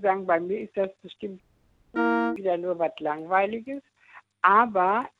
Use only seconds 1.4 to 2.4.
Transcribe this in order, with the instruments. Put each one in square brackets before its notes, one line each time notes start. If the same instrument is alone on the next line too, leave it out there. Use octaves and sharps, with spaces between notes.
[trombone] A#3 [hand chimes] E4 [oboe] A#4